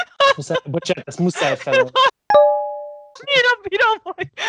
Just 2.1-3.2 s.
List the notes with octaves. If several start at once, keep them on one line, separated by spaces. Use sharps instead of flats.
D5 G#5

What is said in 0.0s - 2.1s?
Muszáj, bocsánat, ezt muszáj felolvasni.